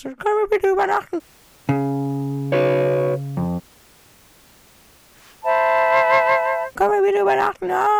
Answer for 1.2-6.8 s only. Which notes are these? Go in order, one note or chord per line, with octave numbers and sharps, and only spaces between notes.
C#3
F#4 B4 C#5
F2
C5 E5 A5 B5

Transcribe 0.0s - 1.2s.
Können wir bitte übernachten?